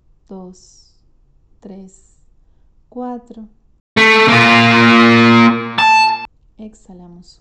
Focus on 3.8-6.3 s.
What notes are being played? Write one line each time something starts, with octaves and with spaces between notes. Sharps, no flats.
A3
A#3 F4
A5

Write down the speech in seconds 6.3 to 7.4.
Exhalamos